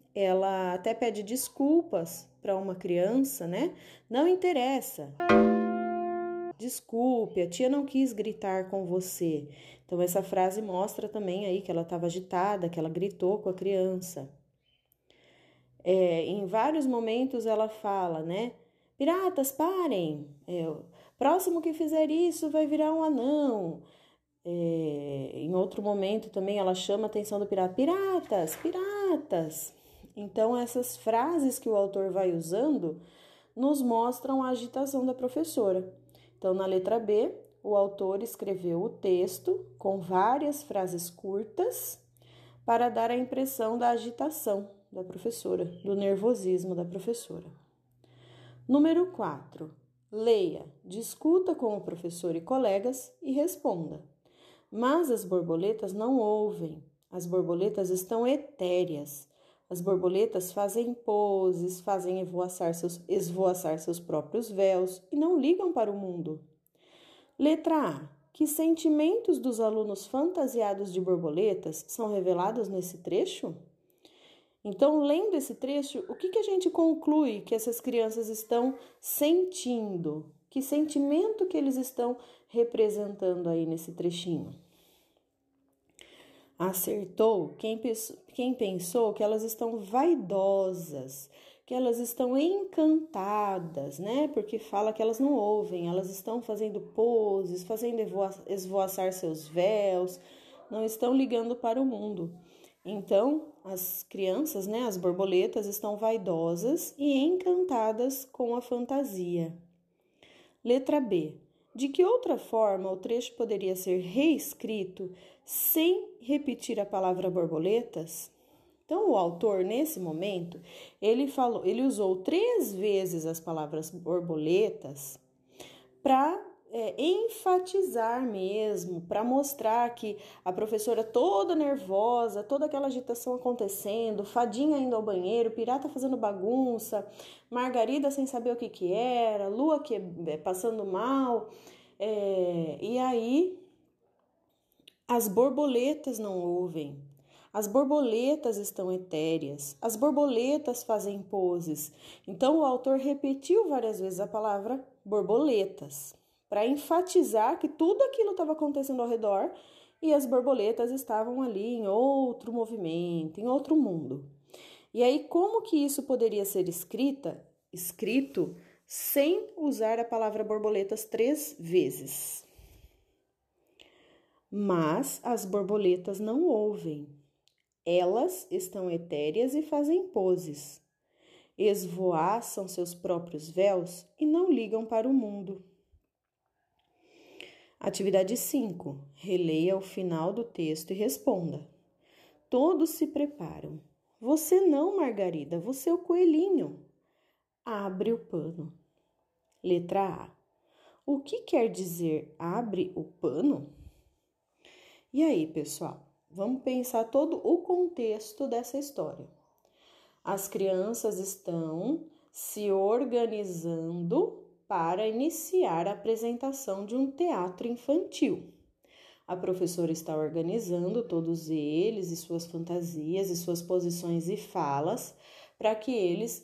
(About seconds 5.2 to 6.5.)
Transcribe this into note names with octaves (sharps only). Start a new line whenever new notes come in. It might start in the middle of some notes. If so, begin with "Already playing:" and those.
Already playing: F4
A3 E4 G4 B4 D5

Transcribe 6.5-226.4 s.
desculpe, a tia não quis gritar com você. Então, essa frase mostra também aí que ela estava agitada, que ela gritou com a criança. É, em vários momentos ela fala, né? Piratas, parem! É, próximo que fizer isso vai virar um anão. É, em outro momento também ela chama a atenção do pirata: Piratas, piratas! Então, essas frases que o autor vai usando nos mostram a agitação da professora. Então, na letra B, o autor escreveu o texto com várias frases curtas para dar a impressão da agitação da professora, do nervosismo da professora. Número 4. Leia, discuta com o professor e colegas e responda. Mas as borboletas não ouvem. As borboletas estão etéreas. As borboletas fazem poses, fazem esvoaçar seus, esvoaçar seus próprios véus e não ligam para o mundo. Letra A. Que sentimentos dos alunos fantasiados de borboletas são revelados nesse trecho? Então, lendo esse trecho, o que, que a gente conclui que essas crianças estão sentindo? Que sentimento que eles estão representando aí nesse trechinho? Acertou quem, quem pensou que elas estão vaidosas, que elas estão encantadas, né? Porque fala que elas não ouvem, elas estão fazendo poses, fazendo esvoaçar seus véus, não estão ligando para o mundo. Então, as crianças, né, as borboletas, estão vaidosas e encantadas com a fantasia. Letra B. De que outra forma o trecho poderia ser reescrito sem repetir a palavra borboletas? Então, o autor, nesse momento, ele falou, ele usou três vezes as palavras borboletas para é, enfatizar mesmo, para mostrar que a professora toda nervosa, toda aquela agitação acontecendo, Fadinha indo ao banheiro, Pirata fazendo bagunça, Margarida sem saber o que que era, Lua que é, passando mal, é, e aí as borboletas não ouvem. As borboletas estão etéreas, as borboletas fazem poses. Então o autor repetiu várias vezes a palavra borboletas para enfatizar que tudo aquilo estava acontecendo ao redor e as borboletas estavam ali em outro movimento, em outro mundo. E aí, como que isso poderia ser escrita, escrito sem usar a palavra borboletas três vezes? Mas as borboletas não ouvem. Elas estão etéreas e fazem poses. Esvoaçam seus próprios véus e não ligam para o mundo. Atividade 5. Releia o final do texto e responda. Todos se preparam. Você não, Margarida, você é o coelhinho. Abre o pano. Letra A. O que quer dizer abre o pano? E aí, pessoal, vamos pensar todo o contexto dessa história. As crianças estão se organizando para iniciar a apresentação de um teatro infantil. A professora está organizando todos eles e suas fantasias e suas posições e falas para que eles